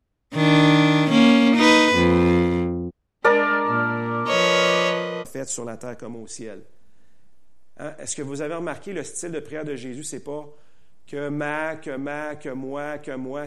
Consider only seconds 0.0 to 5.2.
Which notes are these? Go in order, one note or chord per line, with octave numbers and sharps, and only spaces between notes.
D#3 D4
A#3 C#4
D#4 B4
F2
G#3 D4 A#4 D5 A5
A#2
F3 B4 C#5 D#5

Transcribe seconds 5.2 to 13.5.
faite sur la terre comme au ciel. Hein? Est-ce que vous avez remarqué le style de prière de Jésus? C'est pas que ma, que ma, que moi, que moi,